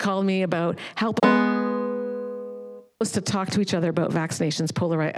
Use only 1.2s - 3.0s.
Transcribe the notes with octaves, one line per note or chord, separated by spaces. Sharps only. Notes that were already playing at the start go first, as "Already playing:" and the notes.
G#3 B3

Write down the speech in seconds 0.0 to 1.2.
called me about help